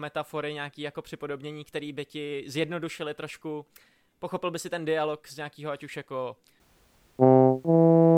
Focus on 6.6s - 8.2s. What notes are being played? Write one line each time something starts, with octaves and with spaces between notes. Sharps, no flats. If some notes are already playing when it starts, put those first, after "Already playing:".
C3
E3